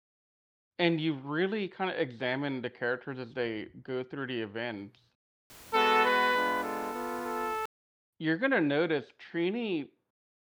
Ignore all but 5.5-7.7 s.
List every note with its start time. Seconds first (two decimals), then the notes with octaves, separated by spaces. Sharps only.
5.74 G#3 B3 F#4 A4
6.04 B4
6.34 G#3 B3 D4 F4
6.64 A4
6.94 B3 F4
7.24 A4